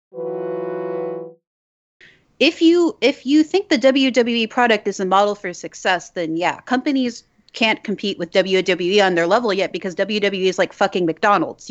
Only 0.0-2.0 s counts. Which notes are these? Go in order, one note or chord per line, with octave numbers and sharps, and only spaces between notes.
E3 F#3 F4 F#4 B4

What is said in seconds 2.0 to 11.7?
if you if you think the WWE product is a model for success, then yeah, companies can't compete with WWE on their level yet because WWE is like fucking McDonald's.